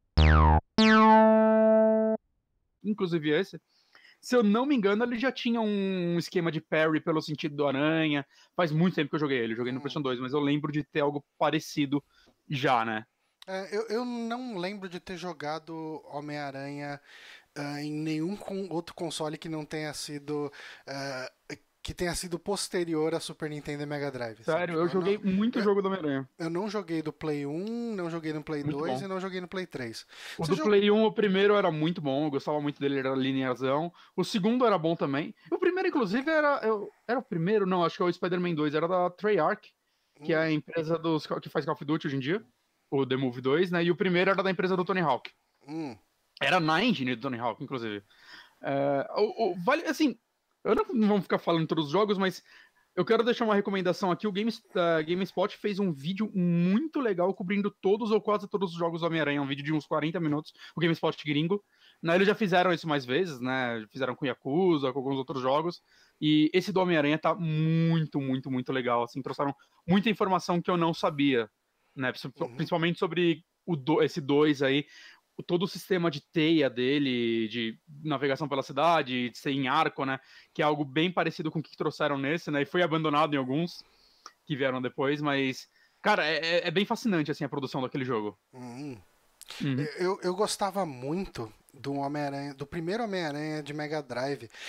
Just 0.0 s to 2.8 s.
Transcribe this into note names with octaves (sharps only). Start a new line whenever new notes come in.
D#2
A3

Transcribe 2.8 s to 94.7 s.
Inclusive esse. Se eu não me engano, ele já tinha um esquema de parry pelo sentido do Aranha. Faz muito tempo que eu joguei ele, joguei no hum. PlayStation 2, mas eu lembro de ter algo parecido já, né? É, eu, eu não lembro de ter jogado Homem-Aranha uh, em nenhum outro console que não tenha sido. Uh, que tenha sido posterior a Super Nintendo e Mega Drive. Sério, eu, eu joguei não, muito eu, jogo do Homem-Aranha. Eu não joguei do Play 1, não joguei no Play muito 2 bom. e não joguei no Play 3. O Você do Play 1, o primeiro era muito bom, eu gostava muito dele, era linearzão. O segundo era bom também. O primeiro, inclusive, era. Eu, era o primeiro? Não, acho que é o Spider-Man 2, era da Treyarch, que hum. é a empresa dos, que faz Call of Duty hoje em dia. O The Move 2, né? E o primeiro era da empresa do Tony Hawk. Hum. Era na engine do Tony Hawk, inclusive. É, o, o, vale, assim, eu não, não vamos ficar falando todos os jogos, mas eu quero deixar uma recomendação aqui. O Games, uh, GameSpot fez um vídeo muito legal cobrindo todos ou quase todos os jogos do Homem-Aranha. Um vídeo de uns 40 minutos. O GameSpot gringo. Né, eles já fizeram isso mais vezes, né? Fizeram com Yakuza, com alguns outros jogos. E esse do Homem-Aranha tá muito, muito, muito legal. Assim, trouxeram muita informação que eu não sabia. Né? Uhum. Principalmente sobre o do, esse 2 aí todo o sistema de teia dele, de navegação pela cidade, de ser em arco, né? Que é algo bem parecido com o que trouxeram nesse, né? E foi abandonado em alguns que vieram depois, mas. Cara, é, é, é bem fascinante assim a produção daquele jogo. Uhum. Uhum. Eu, eu gostava muito do Homem-Aranha, do primeiro Homem-Aranha de Mega Drive.